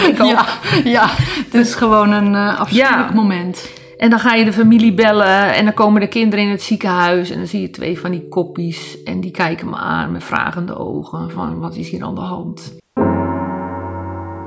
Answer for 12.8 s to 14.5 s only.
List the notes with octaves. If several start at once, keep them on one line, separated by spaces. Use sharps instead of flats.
F#2 E3 A3 C4